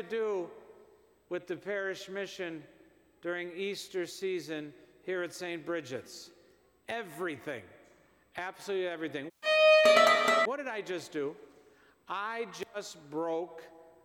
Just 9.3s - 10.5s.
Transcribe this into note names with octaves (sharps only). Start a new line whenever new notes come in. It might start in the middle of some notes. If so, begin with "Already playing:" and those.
D#5
D5 D#5
E5
D#5
E5